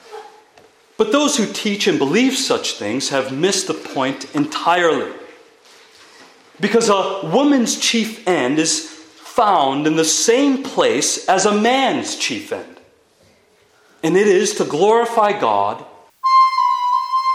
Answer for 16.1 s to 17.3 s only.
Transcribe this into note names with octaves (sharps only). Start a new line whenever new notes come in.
C6
B5
C6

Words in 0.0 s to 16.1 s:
But those who teach and believe such things have missed the point entirely. Because a woman's chief end is found in the same place as a man's chief end. And it is to glorify God